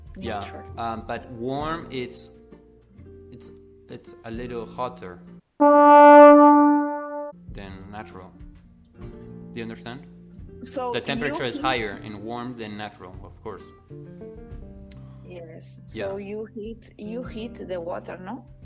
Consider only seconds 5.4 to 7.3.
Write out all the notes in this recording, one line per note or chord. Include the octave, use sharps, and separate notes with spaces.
D4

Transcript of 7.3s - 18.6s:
than natural. Do you understand? So The temperature is higher in warm than natural, of course. Yes. So Yeah. you heat you heat the water, no?